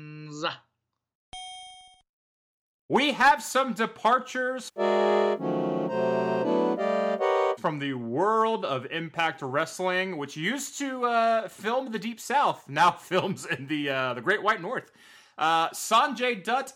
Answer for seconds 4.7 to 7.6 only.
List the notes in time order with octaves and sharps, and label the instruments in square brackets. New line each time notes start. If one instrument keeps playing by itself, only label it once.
[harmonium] G#3 F#4 G#4 A#4 D5 E5
D#3 F3 F#3 A3 C#4
C3 F#3 A3 C5 A#5
F#3 A3 B3 D4 E4 B4
G3 A3 G4 D5 D#5 F5
G4 A#4 B4 C#5 D#5 F#5